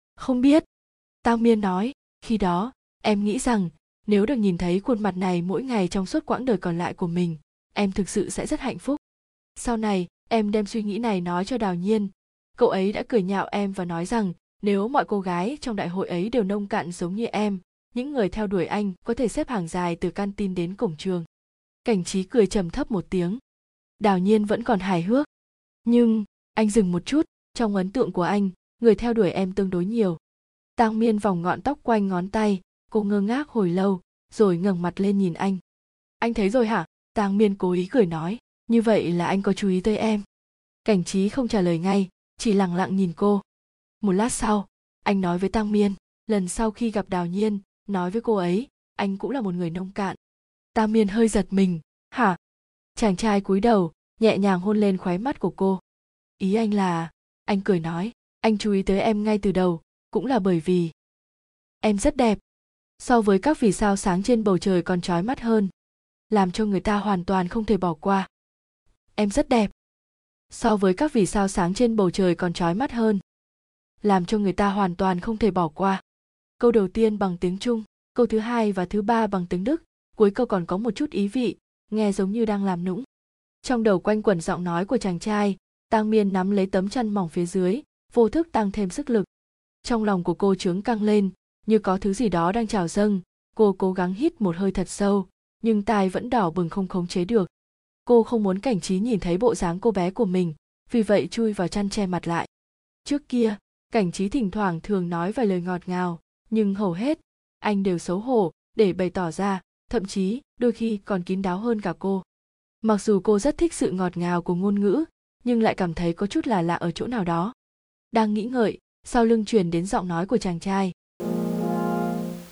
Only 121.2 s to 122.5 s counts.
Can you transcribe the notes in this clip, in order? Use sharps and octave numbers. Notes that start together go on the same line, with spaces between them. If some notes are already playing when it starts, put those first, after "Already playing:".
Already playing: A#2 F3 G#3
F4 G#4